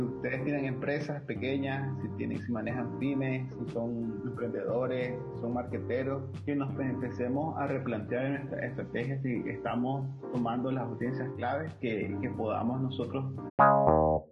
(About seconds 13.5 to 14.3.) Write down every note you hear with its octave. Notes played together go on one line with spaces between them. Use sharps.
C#3 G#3
D#2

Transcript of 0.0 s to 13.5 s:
ustedes tienen empresas pequeñas si tienen si manejan pymes si son emprendedores si son marqueteros que nos empecemos a replantear nuestra estrategia si estamos tomando las audiencias claves que, que podamos nosotros